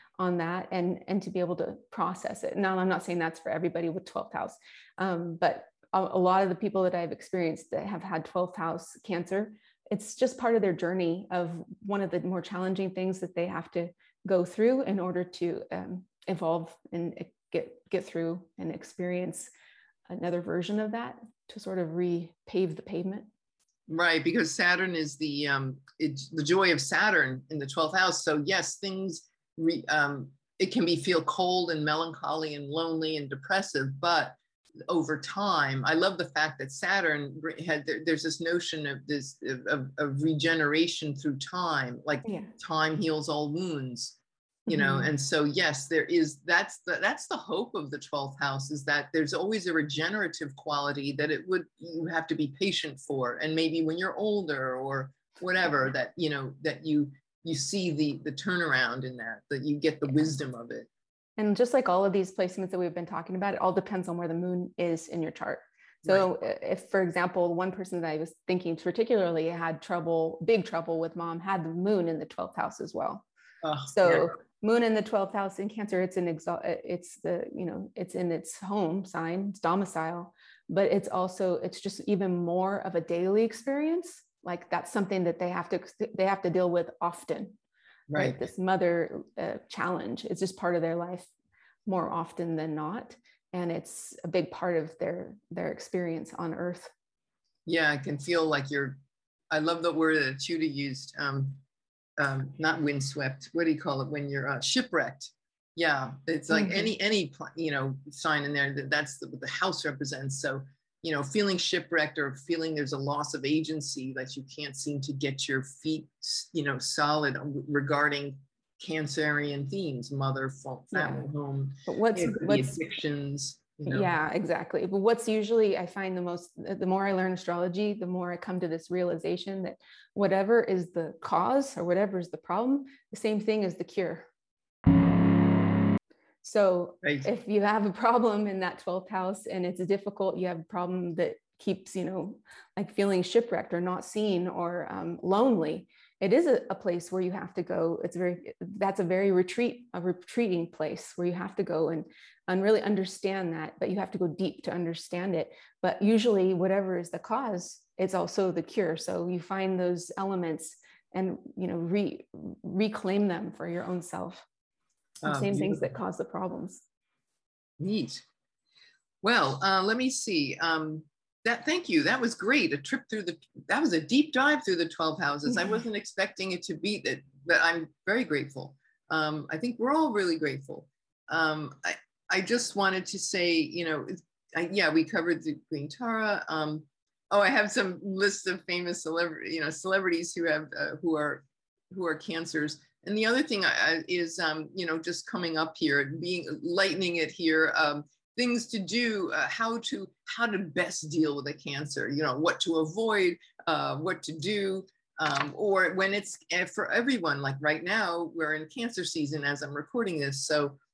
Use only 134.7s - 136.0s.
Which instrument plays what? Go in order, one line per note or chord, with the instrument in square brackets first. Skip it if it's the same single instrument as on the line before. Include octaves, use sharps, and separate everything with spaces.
[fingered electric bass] G#2 F3 C#4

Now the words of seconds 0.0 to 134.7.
on that and and to be able to process it. Now i'm not saying that's for everybody with 12th house um, but a, a, lot of the people that i've experienced that have had 12th house cancer it's just part of their journey of one of the more challenging things that they have to go through in order to um, evolve and get get through and experience another version of that to sort of repave the pavement. Right, because Saturn is the um, it's the joy of Saturn in the 12th house. So yes, things re, um, it can be feel cold and melancholy and lonely and depressive, but over time, I love the fact that Saturn had there, there's this notion of this of, of regeneration through time, like yeah. time heals all wounds you know mm-hmm. and so yes there is that's the that's the hope of the 12th house is that there's always a regenerative quality that it would you have to be patient for. And maybe when you're older or whatever that you know that you you see the the turnaround in that that you get the wisdom of it. And just like all of these placements that we've been talking about it all depends on where the moon is in your chart. So right. if for example one person that i was thinking particularly had trouble big trouble with mom had the moon in the 12th house as well. Oh, so yeah moon in the 12th house in cancer it's an exalt it's the you know it's in its home sign it's domicile but it's also it's just even more of a daily experience. Like that's something that they have to they have to deal with often. Right, this mother uh, challenge it's just part of their life more often than not and it's a big part of their their experience on earth. Yeah i can feel like you're i love the word that Chuda used um, um, not windswept. What do you call it when you're uh, shipwrecked? Yeah, it's like mm-hmm. any any you know sign in there that that's the, what the house represents. So you know, feeling shipwrecked or feeling there's a loss of agency that you can't seem to get your feet you know solid regarding cancerian themes, mother, family, yeah. home, but what's, what's addictions you know? Yeah, exactly. But what's usually I find the most the more I learn astrology, the more I come to this realization that whatever is the cause or whatever is the problem, the same thing is the cure.